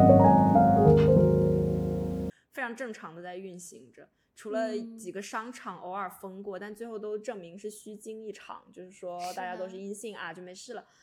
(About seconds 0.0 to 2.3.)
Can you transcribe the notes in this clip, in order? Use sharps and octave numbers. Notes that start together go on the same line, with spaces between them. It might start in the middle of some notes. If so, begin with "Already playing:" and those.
Already playing: G#1 F#2 D#5 F#5
C#5
A#5
G#1 G#5
G#1 F5
G#4
D#2 A#4
C5
F#3 A#4